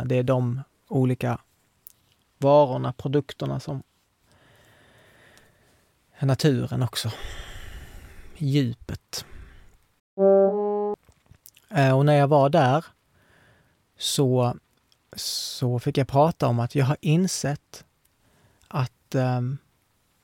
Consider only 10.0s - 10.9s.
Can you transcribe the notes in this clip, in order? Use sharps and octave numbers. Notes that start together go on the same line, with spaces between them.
G3
G#3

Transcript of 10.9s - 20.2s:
Eh, och när jag var där så, så fick jag prata om att jag har insett att um,